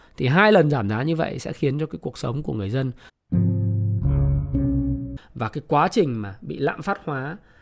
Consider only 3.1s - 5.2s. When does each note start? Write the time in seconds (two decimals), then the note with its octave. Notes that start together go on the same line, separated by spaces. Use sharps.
3.32 G#2 C3 F3 C4
4.02 F1 C#2 C#3
4.53 B1 C3 C#4